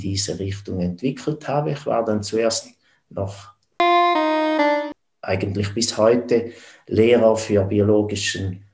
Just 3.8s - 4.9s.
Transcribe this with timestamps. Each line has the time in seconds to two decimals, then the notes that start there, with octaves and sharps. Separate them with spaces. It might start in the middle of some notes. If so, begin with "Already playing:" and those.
Already playing: F4
4.15 D#4
4.58 D4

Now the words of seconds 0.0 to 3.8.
diese Richtung entwickelt habe. Ich war dann zuerst noch